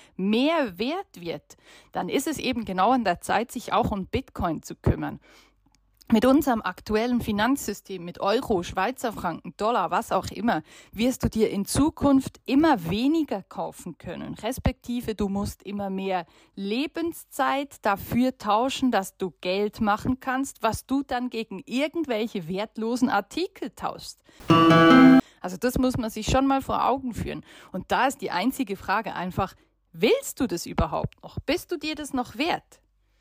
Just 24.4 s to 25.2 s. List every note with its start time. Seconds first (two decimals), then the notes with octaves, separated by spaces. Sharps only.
24.50 E3
24.70 E3
24.90 C4